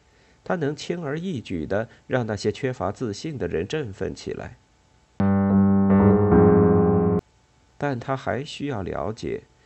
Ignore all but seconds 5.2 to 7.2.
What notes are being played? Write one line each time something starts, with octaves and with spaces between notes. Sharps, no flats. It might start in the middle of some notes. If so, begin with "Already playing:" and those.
Already playing: G2
G2
G2
G#2
G2
F2 G#2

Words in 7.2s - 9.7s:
但他还需要了解，